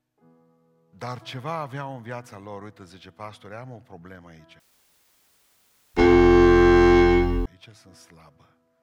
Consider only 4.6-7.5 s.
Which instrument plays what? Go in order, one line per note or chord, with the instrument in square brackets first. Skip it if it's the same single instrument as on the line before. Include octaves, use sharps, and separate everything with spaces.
[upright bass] F1 [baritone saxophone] F2